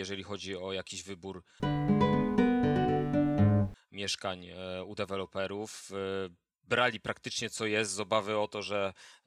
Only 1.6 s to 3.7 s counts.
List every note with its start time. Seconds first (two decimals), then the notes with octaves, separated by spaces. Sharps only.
1.63 D3 B4
1.88 G#3
2.01 B4
2.13 B3
2.38 B3 A#4
2.63 D3
2.76 F#4
2.88 D3
3.13 D4
3.38 G#2